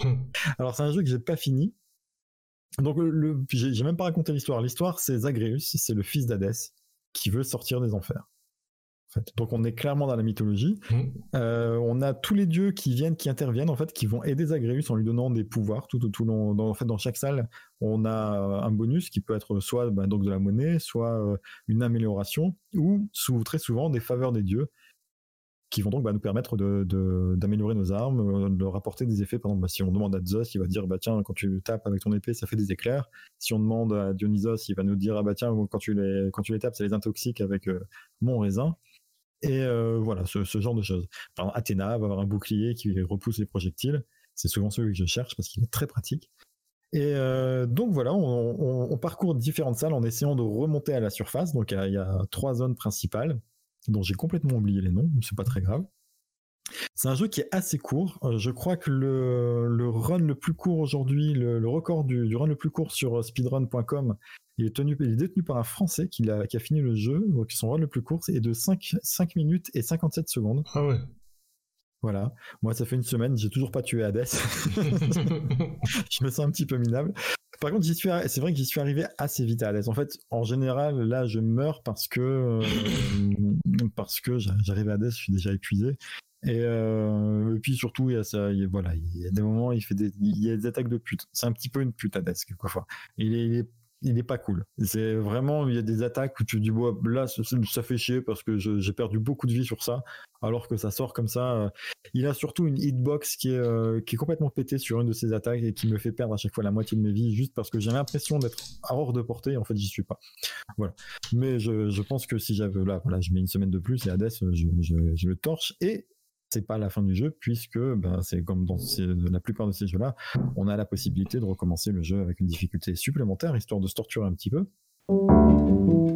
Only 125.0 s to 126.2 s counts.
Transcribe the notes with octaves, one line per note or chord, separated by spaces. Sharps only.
G3
D2
D3
G2
E3